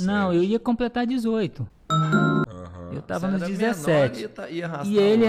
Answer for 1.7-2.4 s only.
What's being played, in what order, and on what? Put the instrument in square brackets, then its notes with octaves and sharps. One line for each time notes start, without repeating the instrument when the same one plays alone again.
[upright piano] D#3 [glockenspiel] E6
[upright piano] F#3 A3 C#4 F4 [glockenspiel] F6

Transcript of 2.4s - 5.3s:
Aham. Eu tava Você nos era 17. menor, ia arrastar E ele outro.